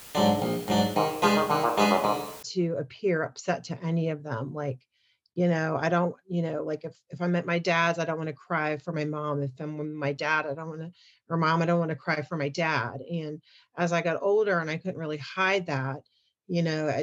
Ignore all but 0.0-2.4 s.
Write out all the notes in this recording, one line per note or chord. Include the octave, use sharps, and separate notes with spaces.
G#2 D3 F#3 D4
A#1
G#2 F#3 D4
G#2 D#3
F3 G#3 D4 G#4 B4
D#3
D3 D#3
A#2
G#2 G#3 D4 G#4 B4
F#2
G#2 D3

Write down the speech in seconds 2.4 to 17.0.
to appear upset to any of them like you know i don't you know like if, if i'm at my dad's i don't want to cry for my mom. If i'm with my dad i don't want to or mom i don't want to cry for my dad. And as i got older and i couldn't really hide that you know i